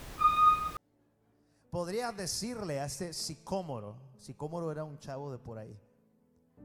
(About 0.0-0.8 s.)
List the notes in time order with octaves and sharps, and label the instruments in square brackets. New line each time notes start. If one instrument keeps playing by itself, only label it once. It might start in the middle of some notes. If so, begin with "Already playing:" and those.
[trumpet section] D#6